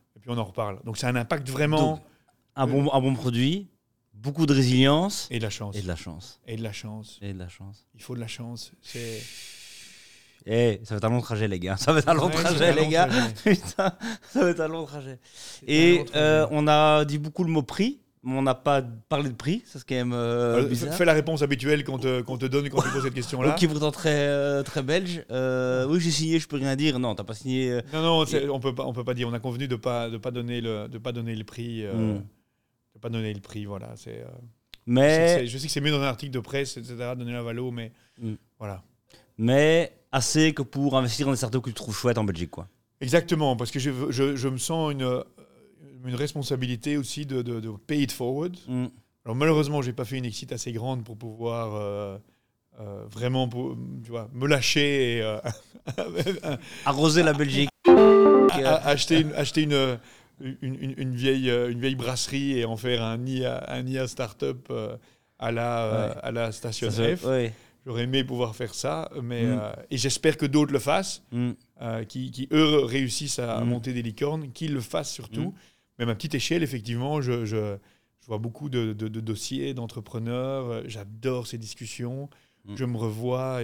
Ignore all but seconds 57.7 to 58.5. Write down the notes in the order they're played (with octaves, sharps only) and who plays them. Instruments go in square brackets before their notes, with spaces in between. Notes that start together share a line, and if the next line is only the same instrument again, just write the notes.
[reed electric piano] C4 [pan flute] F4
[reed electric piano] A3 [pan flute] G4
[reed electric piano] D4
C4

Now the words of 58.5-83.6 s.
a- a- acheter, une, acheter une, une, vieille, une vieille brasserie et en faire un IA, un IA startup à la, Ouais. à la station ça F. ouais. J'aurais aimé pouvoir faire ça, mais Mm. euh, et j'espère que d'autres le fassent, Mm. euh, qui, qui, eux réussissent à Mm. monter des licornes, qu'ils le fassent surtout. Même à petite échelle, effectivement, je, je, je vois beaucoup de, de- de dossiers d'entrepreneurs. euh, J'adore ces discussions. Mm. Je me revois.